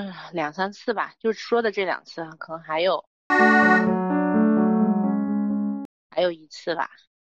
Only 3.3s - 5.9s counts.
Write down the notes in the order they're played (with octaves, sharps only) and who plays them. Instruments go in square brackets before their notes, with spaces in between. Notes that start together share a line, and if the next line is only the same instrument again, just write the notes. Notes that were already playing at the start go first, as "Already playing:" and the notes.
Already playing: [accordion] D4 F#4
[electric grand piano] A3
F#3
F#3
D4
A3
F#3
G#3
C#4
G#3
C#4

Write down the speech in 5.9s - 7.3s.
还有一次吧。